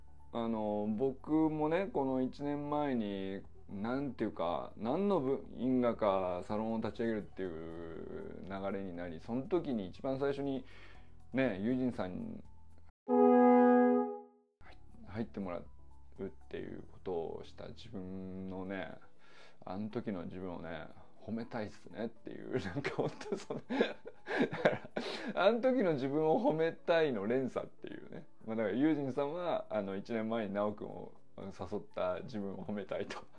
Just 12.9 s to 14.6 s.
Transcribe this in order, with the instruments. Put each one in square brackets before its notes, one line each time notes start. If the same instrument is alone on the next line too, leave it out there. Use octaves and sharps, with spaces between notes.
[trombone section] B3 G#4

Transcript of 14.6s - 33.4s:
入ってもらうっていうことをした自分のねあの時の自分をね褒めたいっすねっていう なんか本当その あの時の自分を褒めたいの連鎖っていうね、まあ、だから友人さんはあの1年前に直くんを誘った自分を褒めたいと。